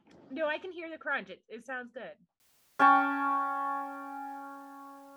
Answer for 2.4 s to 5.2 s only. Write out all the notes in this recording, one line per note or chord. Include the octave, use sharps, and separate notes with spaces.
C#4 G5 A5 C#6